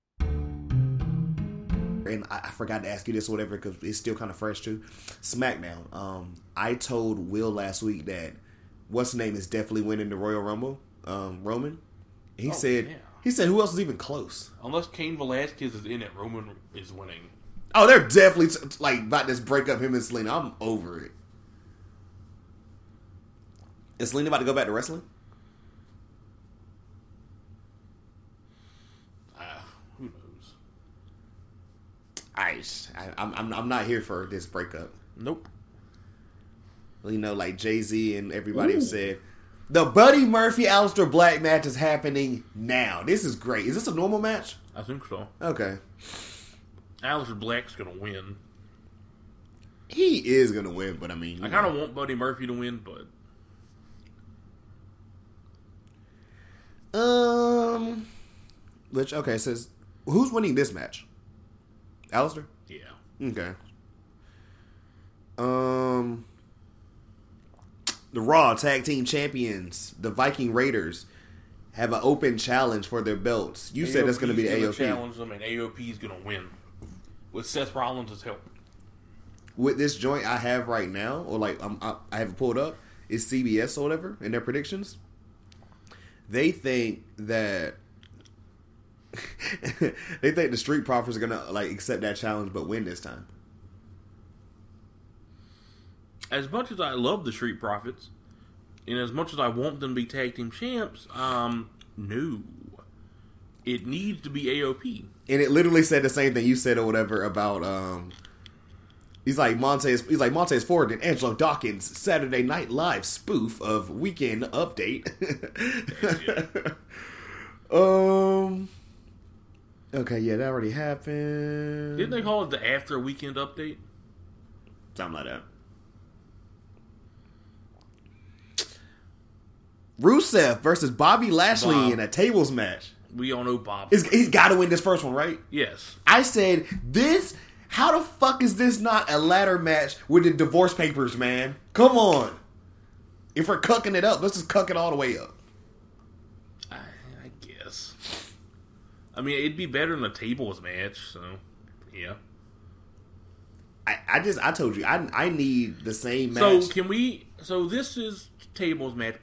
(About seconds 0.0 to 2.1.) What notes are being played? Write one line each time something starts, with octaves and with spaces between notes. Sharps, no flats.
D2
C3
D#3 E3
G#3
F3 A3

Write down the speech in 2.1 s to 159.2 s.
And I, I forgot to ask you this or whatever because it's still kind of fresh too. SmackDown. Um, I told Will last week that what's name is definitely winning the Royal Rumble. Um, Roman. He Oh, said. yeah. He said who else is even close? Unless Cain Velasquez is in it, Roman is winning. Oh, they're definitely like about this breakup him and Selena. I'm over it. Is Selena about to go back to wrestling? Ah, who knows? I, I I'm, I'm I'm not here for this breakup. Nope. You know, like Jay Z and everybody have said, the Buddy Murphy Aleister Black match is happening now. This is great. Is this a normal match? I think so. Okay, Aleister Black's gonna win. he is gonna win, but I mean, I kind of want Buddy Murphy to win, but um, which okay says who's winning this match? Aleister. yeah. Okay. Um, the Raw Tag Team Champions, the Viking Raiders, have an open challenge for their belts. You said that's going to be the AOP. challenge them, and AOP is gonna win with Seth Rollins' help. With this joint I have right now, or like I'm, I, I have pulled up, is CBS or whatever in their predictions. They think that they think the Street Profits are gonna like accept that challenge but win this time. As much as I love the Street Profits, and as much as I want them to be tag team champs, um, no, it needs to be AOP. and it literally said the same thing you said or whatever about um he's like Montez he's like Montez Ford and Angelo Dawkins Saturday Night Live spoof of weekend update. um Okay, yeah, that already happened. Didn't they call it the After Weekend Update? Something like that. Rusev versus Bobby Lashley Bob. in a tables match. We all know Bob. He's, he's got to win this first one, right? yes. I said, this, how the fuck is this not a ladder match with the divorce papers, man? Come on. If we're cucking it up, let's just cuck it all the way up. I, I guess. I mean, it'd be better than a tables match, so yeah. I, I just, I told you, I, I need the same match. So can we? So this is tables match.